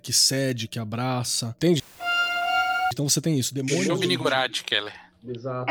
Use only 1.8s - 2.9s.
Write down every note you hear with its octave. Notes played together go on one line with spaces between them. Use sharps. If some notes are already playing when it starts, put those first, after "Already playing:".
F5 F6
F#5 F6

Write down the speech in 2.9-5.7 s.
Então você tem isso. Demônios. Shub-Niggurathi, Keller. Exato.